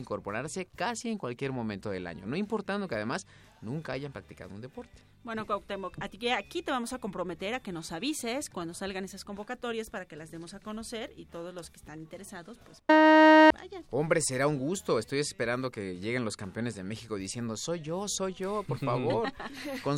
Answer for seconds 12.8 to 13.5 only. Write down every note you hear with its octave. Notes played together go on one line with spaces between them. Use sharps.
D#4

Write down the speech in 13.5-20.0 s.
vayan. Hombre, será un gusto. Estoy esperando que lleguen los campeones de México diciendo, soy yo, soy yo, por favor. Con